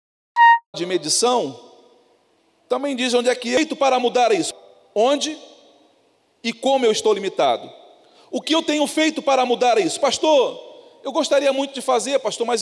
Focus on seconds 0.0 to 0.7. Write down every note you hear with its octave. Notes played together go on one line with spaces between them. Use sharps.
A#5